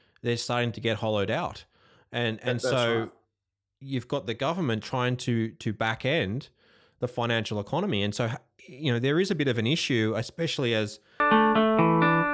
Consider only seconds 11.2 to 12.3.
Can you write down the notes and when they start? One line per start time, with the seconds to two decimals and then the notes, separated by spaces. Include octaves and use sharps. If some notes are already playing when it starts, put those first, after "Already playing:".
Already playing: D4 A4
11.31 A3
11.55 A3
11.79 E3
12.02 D4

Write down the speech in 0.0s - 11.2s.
they're starting to get hollowed out, and and so right. You've got the government trying to to back end the financial economy, and so you know there is a bit of an issue, especially as